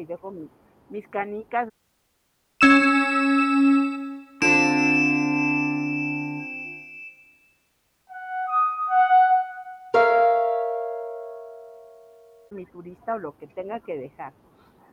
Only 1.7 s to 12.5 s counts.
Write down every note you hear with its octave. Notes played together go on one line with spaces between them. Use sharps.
C#4 E6 E7
D3 C4 F4 D7 E7
F#5
D#6
F#5
A#4 C#5 E5 F5